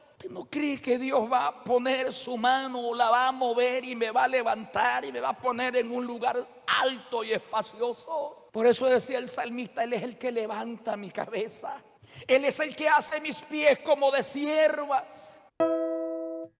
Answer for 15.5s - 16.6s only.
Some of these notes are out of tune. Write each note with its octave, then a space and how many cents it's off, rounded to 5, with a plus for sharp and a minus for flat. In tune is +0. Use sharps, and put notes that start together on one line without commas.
E4 -5 B4 +40 E5 -30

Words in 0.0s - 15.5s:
¿Usted no cree que Dios va a poner su mano o la va a mover y me va a levantar y me va a poner en un lugar alto y espacioso? Por eso decía el salmista, Él es el que levanta mi cabeza. Él es el que hace mis pies como de siervas.